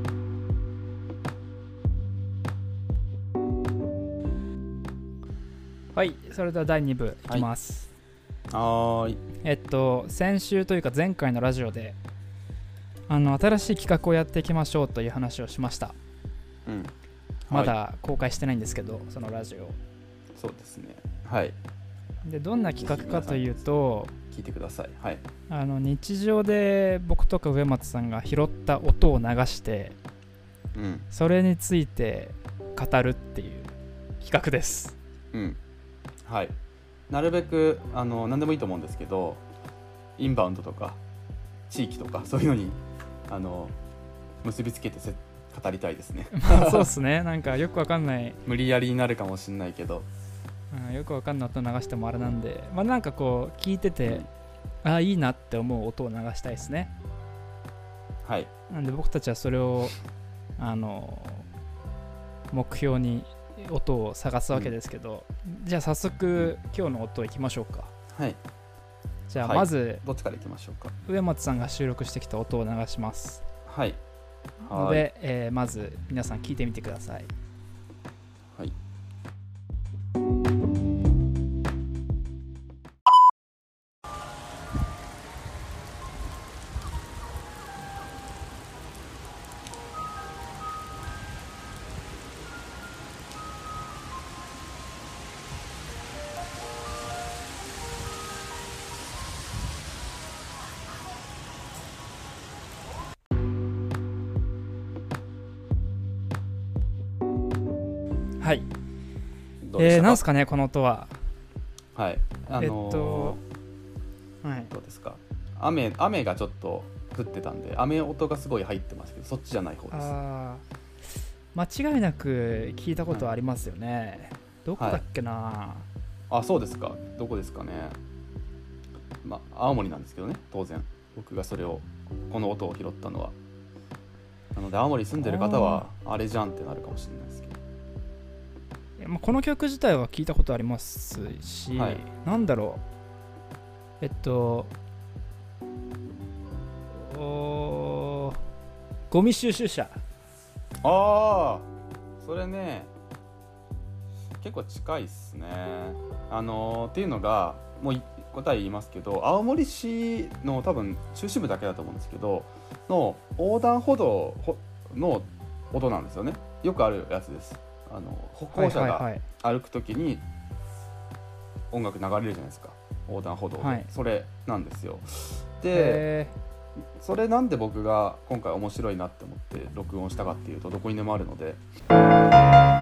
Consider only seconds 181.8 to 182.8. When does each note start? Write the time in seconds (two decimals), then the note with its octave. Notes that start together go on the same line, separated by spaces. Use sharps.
181.90 A2 E3 A3 D4 F5
182.11 F5
182.32 C#2 F5
182.53 F5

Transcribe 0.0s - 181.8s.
はい。それでは第2部いきます、はーい。えっと先週というか前回のラジオであの新しい企画をやっていきましょうという話をしました。うん。まはい。だ公開してないんですけど、そのラジオそうですね。はい。でどんな企画かというと聞いてください。はい。あの日常で僕とか上松さんが拾った音を流してうん。それについて語るっていう企画です。うん。はい。なるべくあの何でもいいと思うんですけどインバウンドとか地域とかそういうのにあの結びつけてせ語りたいですね。まあそうっすね。なんかよくわかんない、無理やりになるかもしれないけど。うん、よくわかんない音流してもあれなんで。まあなんかこう聞いててああいいなって思う音を流したいですね。はい。なんで僕たちはそれをあの目標に音を探すわけですけど、じゃあ早速今日の音いきましょうか。はいじゃあはい。まずどっちからいきましょうか？上松さんが収録してきた音を流します。はい。ので、えーまず皆さん聞いてみてくださいはいはい、どえー、なんすかねこの音は。はい。あのーえっとはい。どうですか？雨雨がちょっと降ってたんで雨音がすごい入ってますけどそっちじゃない方です。間違いなく聞いたことありますよね、どこだっけな、あそうですか。どこですかね？まあ青森なんですけどね当然。僕がそれをこの音を拾ったのは。なので青森住んでる方はあれじゃんってなるかもしれないですけどまあこの曲自体は聞いたことありますし、はい。なんだろう。えっとおーゴミ収集車。ああそれね結構近いっすね。あのーっていうのがもうい答え言いますけど青森市の多分中心部だけだと思うんですけどの横断歩道ほの音なんですよね。よくあるやつですあの歩行者が歩く時に音楽流れるじゃないですか。横断歩道で、はい。それなんですよ。でえそれなんで僕が今回面白いなって思って録音したかっていうとどこにでもあるので